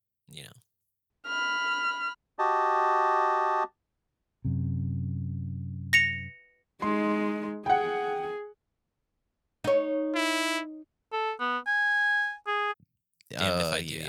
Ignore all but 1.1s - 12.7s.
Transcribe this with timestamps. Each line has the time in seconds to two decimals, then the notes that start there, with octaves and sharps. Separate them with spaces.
1.27 B5 F6
2.39 F#4 G4 D#5 A5
4.45 F#2 C3
5.93 A#6 C#7 F7
6.82 G#3 D#4 C6
7.66 G#4 F#5 G5
9.64 D#4 C#5
10.15 E4
11.13 A4
11.40 B3
11.67 G#5
12.47 G#4